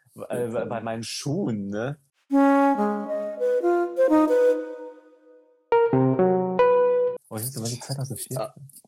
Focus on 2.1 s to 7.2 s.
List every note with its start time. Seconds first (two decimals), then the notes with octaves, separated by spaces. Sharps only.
2.31 C#4
2.77 G#3
3.08 D#5
3.39 B4
3.62 F4
3.97 C5
4.10 D#4
4.29 B4
5.72 A#4
5.93 C3
6.19 F#3
6.59 B4